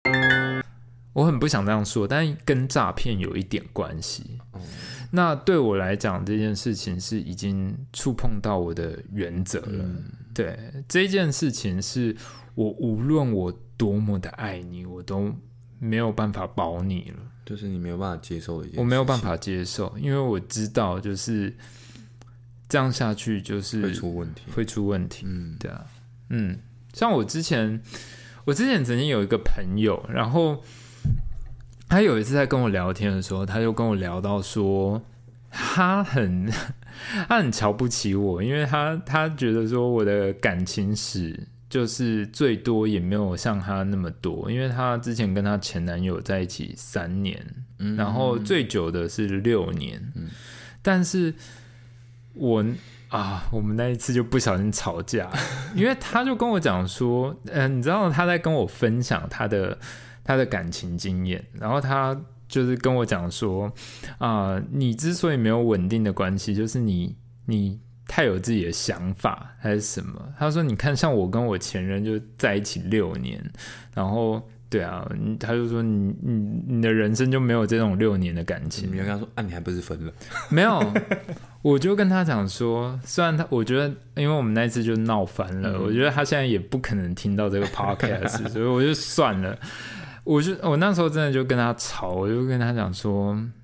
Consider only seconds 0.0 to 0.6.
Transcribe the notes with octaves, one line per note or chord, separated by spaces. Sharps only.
C3 C7
A6
G#6
F#6 A6